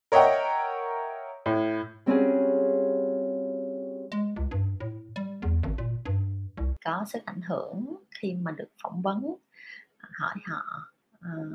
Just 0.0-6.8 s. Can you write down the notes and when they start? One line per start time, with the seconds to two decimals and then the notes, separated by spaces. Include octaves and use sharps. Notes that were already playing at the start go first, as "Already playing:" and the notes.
0.12 A#4 C#5 D#5 E5 F#5 G5
1.46 A2
2.06 G3 C4 C#4 F4 F#4 G#4
4.12 G#3
4.36 C#2
4.51 G2
4.80 A2
5.16 G3
5.42 E2
5.63 G#1
5.78 A#2
6.05 G2
6.58 C2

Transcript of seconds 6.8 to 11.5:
có sức ảnh hưởng khi mà được phỏng vấn, à, hỏi họ, à,